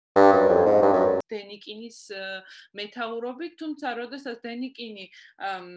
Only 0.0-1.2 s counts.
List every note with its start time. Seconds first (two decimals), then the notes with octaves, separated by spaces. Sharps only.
0.16 G2
0.33 F#2
0.49 F2
0.65 G#2
0.82 G2
0.93 F#2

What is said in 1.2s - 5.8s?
დენიკინის მეთაურობით, თუმცა როდესაც დენიკინი